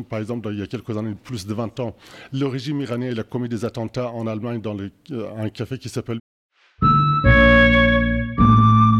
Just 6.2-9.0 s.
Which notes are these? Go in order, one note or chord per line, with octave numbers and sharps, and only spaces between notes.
D3 E4 E6
A#1 C#5
A1 A3 D6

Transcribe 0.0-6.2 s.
Par exemple, il y a quelques années, plus de 20 ans, le régime iranien a commis des attentats en Allemagne dans euh, un café qui s'appelle